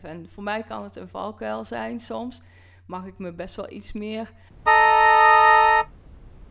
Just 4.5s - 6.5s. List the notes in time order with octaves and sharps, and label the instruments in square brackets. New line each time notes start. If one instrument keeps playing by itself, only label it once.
[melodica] A4 D#5 A#5 D#6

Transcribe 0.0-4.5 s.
En voor mij kan het een valkuil zijn soms. Mag ik me best wel iets meer